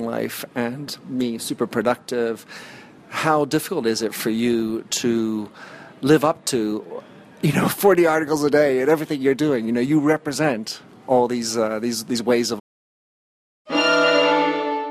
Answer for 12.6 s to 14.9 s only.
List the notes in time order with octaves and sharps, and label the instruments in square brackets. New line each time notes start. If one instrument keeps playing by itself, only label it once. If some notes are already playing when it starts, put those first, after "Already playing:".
[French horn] E3 [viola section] D4 [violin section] D#5 F6
[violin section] A4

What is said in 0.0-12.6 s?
life, and being super productive. How difficult is it for you to live up to you know 40 articles a day and everything you're doing you know you represent all these uh, these these ways of